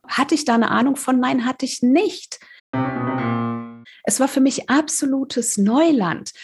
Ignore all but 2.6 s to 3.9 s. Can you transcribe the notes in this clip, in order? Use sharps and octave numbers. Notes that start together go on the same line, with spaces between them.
C3
C#4
B2
C3
A#2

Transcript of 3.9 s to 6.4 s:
Es war für mich absolutes Neuland.